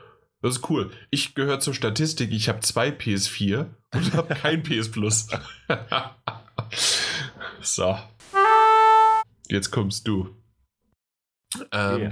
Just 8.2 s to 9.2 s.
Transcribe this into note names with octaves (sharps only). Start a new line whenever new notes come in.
G4
A4